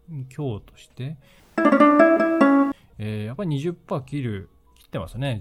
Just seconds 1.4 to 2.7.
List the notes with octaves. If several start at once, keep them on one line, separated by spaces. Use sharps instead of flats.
E4
D4
C#4
D4
E4
E4
C#4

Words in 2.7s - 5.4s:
えー、やっぱり20%切る、切ってますね。